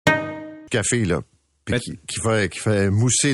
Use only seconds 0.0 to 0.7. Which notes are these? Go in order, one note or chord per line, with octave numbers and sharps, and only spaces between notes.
D#4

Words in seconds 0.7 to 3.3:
café, là. Puis qui, qui, fait, qui fait mousser